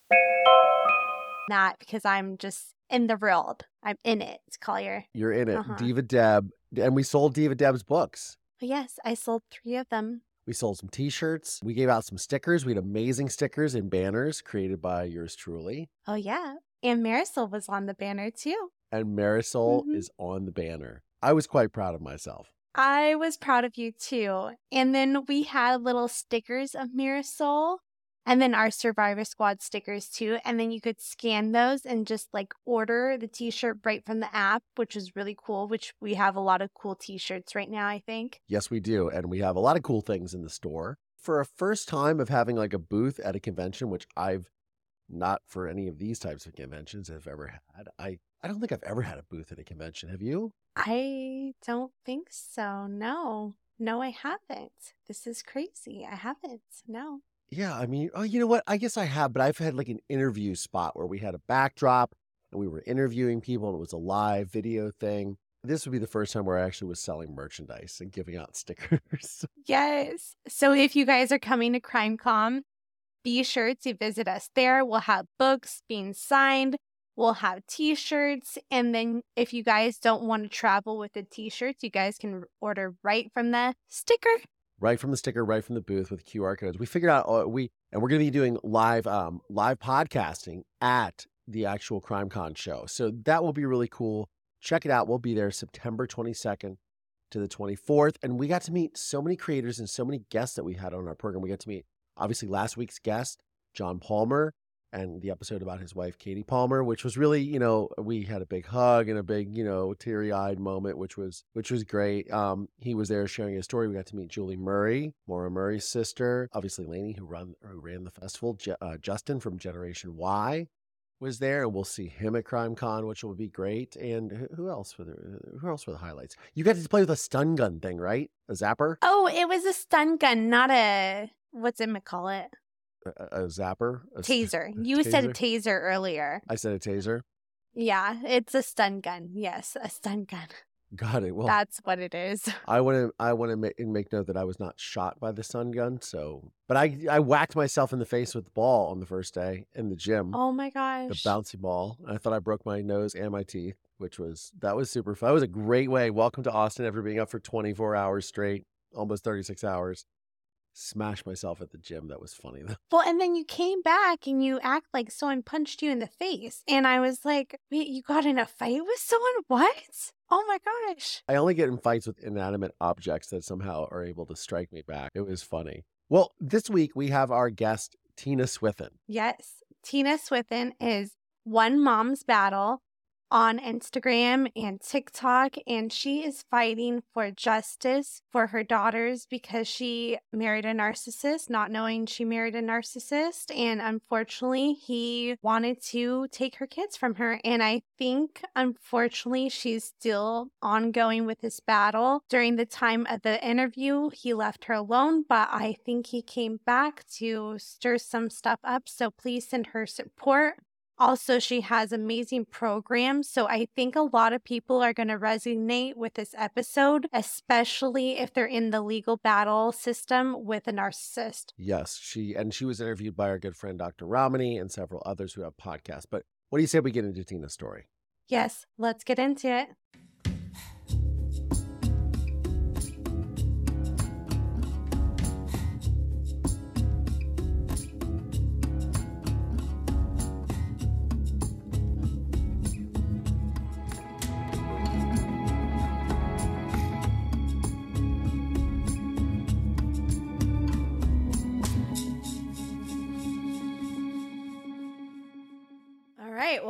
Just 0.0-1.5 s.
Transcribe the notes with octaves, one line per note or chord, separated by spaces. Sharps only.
C5 F5 G#6 C#7 D#7 E7
C5 E5 F#5 C6 E6 G7
D5
D#6 D#7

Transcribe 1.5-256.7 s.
that because I'm just in the world. I'm in it, Collier. You're in it. Uh-huh. Diva Deb. And we sold Diva Deb's books. Yes, I sold three of them. We sold some t shirts. We gave out some stickers. We had amazing stickers and banners created by yours truly. Oh, yeah. And Marisol was on the banner too. And Marisol mm-hmm. is on the banner. I was quite proud of myself. I was proud of you too. And then we had little stickers of Marisol and then our Survivor Squad stickers too. And then you could scan those and just like order the t shirt right from the app, which is really cool, which we have a lot of cool t shirts right now, I think. Yes, we do. And we have a lot of cool things in the store. For a first time of having like a booth at a convention, which I've not for any of these types of conventions I've ever had. I, I don't think I've ever had a booth at a convention. Have you? I don't think so. No. No, I haven't. This is crazy. I haven't. No. Yeah, I mean, oh, you know what? I guess I have, but I've had like an interview spot where we had a backdrop and we were interviewing people and it was a live video thing. This would be the first time where I actually was selling merchandise and giving out stickers. yes. So if you guys are coming to CrimeCon, be sure to visit us there. We'll have books being signed. We'll have t shirts. And then if you guys don't want to travel with the t shirts, you guys can order right from the sticker right from the sticker, right from the booth with QR codes. We figured out uh, we and we're going to be doing live um, live podcasting at the actual CrimeCon show. So that will be really cool. Check it out. We'll be there September 22nd to the 24th and we got to meet so many creators and so many guests that we had on our program. We got to meet obviously last week's guest, John Palmer and the episode about his wife Katie Palmer, which was really, you know, we had a big hug and a big, you know, teary-eyed moment, which was which was great. Um, he was there sharing his story. We got to meet Julie Murray, Maura Murray's sister, obviously Lainey, who run who ran the festival. Uh, Justin from Generation Why was there, and we'll see him at Crime Con, which will be great. And who else for the who else for the highlights? You got to play with a stun gun thing, right? A zapper. Oh, it was a stun gun, not a what's it call it? a, a zapper? A taser. St- you taser? said a taser earlier. I said a taser. Yeah, it's a stun gun. Yes, a stun gun. Got it. Well, that's what it is. I want to. I want to make, make note that I was not shot by the stun gun. So, but I I whacked myself in the face with the ball on the first day in the gym. Oh my gosh! The bouncy ball. I thought I broke my nose and my teeth, which was that was super fun. That was a great way. Welcome to Austin after being up for 24 hours straight, almost 36 hours smash myself at the gym. That was funny though. Well, and then you came back and you act like someone punched you in the face. And I was like, wait, you got in a fight with someone? What? Oh my gosh. I only get in fights with inanimate objects that somehow are able to strike me back. It was funny. Well, this week we have our guest, Tina Swithin. Yes. Tina Swithin is One Mom's Battle, on Instagram and TikTok, and she is fighting for justice for her daughters because she married a narcissist, not knowing she married a narcissist. And unfortunately, he wanted to take her kids from her. And I think, unfortunately, she's still ongoing with this battle. During the time of the interview, he left her alone, but I think he came back to stir some stuff up. So please send her support. Also, she has amazing programs. So I think a lot of people are going to resonate with this episode, especially if they're in the legal battle system with a narcissist. Yes, she and she was interviewed by our good friend Dr. Ramani and several others who have podcasts. But what do you say we get into Tina's story? Yes, let's get into it.